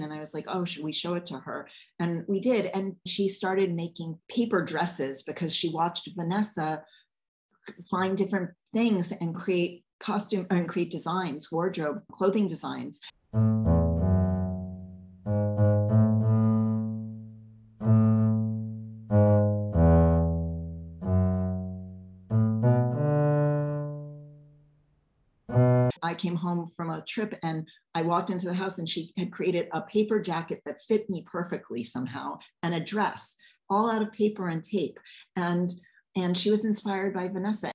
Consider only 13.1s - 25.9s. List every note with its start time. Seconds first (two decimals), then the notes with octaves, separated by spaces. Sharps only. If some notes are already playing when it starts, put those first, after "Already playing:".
13.34 A2
13.66 E2
13.98 F#2
15.26 G#2
15.57 G#2
15.89 A2
16.22 A2
17.82 A2
19.11 G#2
19.75 E2
21.03 F#2
22.31 A2
22.63 B2
22.95 D3
25.51 B2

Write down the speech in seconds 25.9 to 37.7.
I came home from a trip and I walked into the house and she had created a paper jacket that fit me perfectly somehow and a dress all out of paper and tape. And and she was inspired by Vanessa.